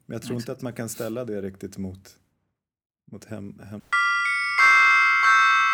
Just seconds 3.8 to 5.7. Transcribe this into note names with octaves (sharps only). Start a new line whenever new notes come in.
D6 F6 B6
C#7
C#6 E6 G6 C7
C#6 E6 G6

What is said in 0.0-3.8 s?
Men jag tror inte att man kan ställa det riktigt mot, mot hem, hem.